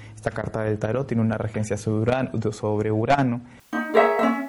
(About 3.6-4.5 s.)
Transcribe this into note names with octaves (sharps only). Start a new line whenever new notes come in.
D#4
G#4 A#4 C#5 E5
C#4 E5